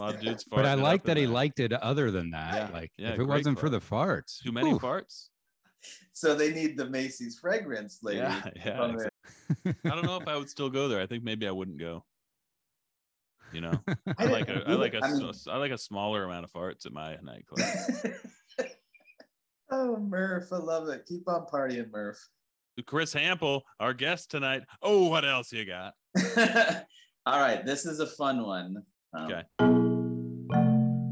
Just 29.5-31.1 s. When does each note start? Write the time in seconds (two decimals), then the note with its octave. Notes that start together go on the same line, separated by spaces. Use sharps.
29.59 B2 F#3 B3 E4 G#4
30.50 C3 F3 A3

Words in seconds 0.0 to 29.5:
A lot of dudes. But I like that he there. liked it other than that. Yeah, Like yeah, if it wasn't for the farts. too many whew. farts. So they need the Macy's fragrance lady. Yeah, yeah. exactly. I don't know if I would still go there. I think maybe I wouldn't go. You know, I I like a like a I mean- s- I like a smaller amount of farts at my nightclub. oh, Murph, I love it. Keep on partying, Murph. Chris Hampel, our guest tonight. Oh, what else you got? All right, this is a fun one. Um, Okay.